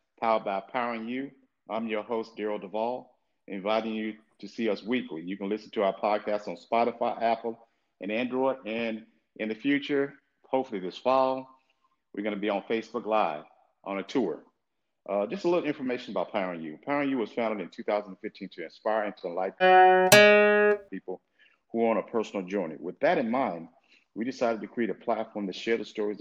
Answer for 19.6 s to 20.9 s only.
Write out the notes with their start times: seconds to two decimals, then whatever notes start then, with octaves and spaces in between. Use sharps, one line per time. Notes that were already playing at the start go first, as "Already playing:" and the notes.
Already playing: F#3
20.12 G#3